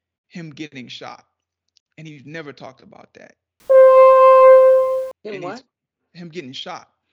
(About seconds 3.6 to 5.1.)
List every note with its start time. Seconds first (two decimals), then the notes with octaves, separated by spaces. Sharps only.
3.71 C5